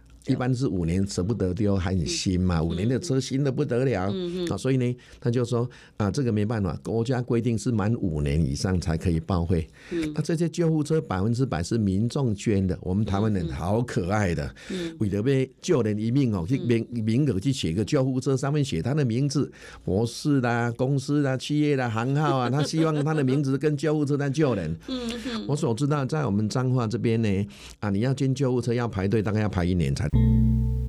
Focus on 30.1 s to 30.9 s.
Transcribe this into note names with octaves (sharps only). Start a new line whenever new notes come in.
B1 B2 A3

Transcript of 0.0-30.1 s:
一般是五年舍不得丢，还很新嘛。五年的车新的不得了啊，所以呢，他就说啊，这个没办法，国家规定是满五年以上才可以报废。那这些救护车百分之百是民众捐的，我们台湾人好可爱的，为了被救人一命哦，去名名额去写个救护车，上面写他的名字，博士啦、公司啦、企业啦、行号啊， 他希望他的名字跟救护车在救人。我所知道，在我们彰化这边呢，啊，你要捐救护车要排队，大概要排一年才。